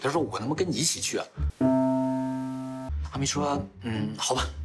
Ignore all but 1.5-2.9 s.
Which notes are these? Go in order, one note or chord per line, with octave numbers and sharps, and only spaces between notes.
C3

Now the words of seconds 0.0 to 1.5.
他说：“我能不能跟你一起去啊？”